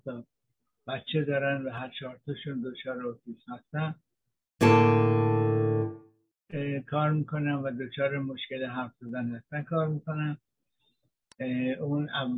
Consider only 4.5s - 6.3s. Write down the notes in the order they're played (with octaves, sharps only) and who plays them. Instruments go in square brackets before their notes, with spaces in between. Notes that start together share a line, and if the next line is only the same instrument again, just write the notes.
[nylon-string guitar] A2 D3 A#3 A4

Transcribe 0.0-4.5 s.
تا بچه دارن و هر چهار تاشون دچار اوتیسم هستن